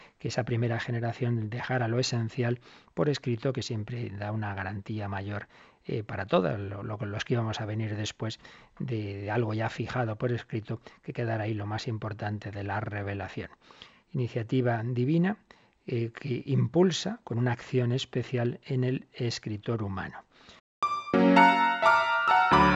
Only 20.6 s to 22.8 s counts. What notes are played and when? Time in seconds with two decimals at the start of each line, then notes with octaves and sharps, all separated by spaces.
20.83 D6
21.14 F#3 A#3 C#4
21.36 F5 A5 A#5 E6 F#6 C#7
21.82 E5 A5 A#5 D6 F6
22.28 F#5 A5 A#5 E6
22.51 D2 F#3 B5 D6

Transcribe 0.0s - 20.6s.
que esa primera generación dejara lo esencial por escrito, que siempre da una garantía mayor eh, para todos los que íbamos a venir después de, algo ya fijado por escrito, que quedara ahí lo más importante de la revelación. Iniciativa divina eh, que impulsa con una acción especial en el escritor humano.